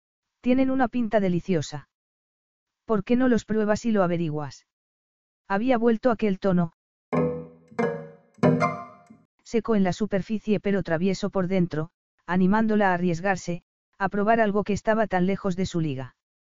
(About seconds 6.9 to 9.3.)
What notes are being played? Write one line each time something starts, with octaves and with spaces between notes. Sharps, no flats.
E2 G2
F#3 A#3
B2 D#3 F3 G3 B3
D#5 F5 C6 D6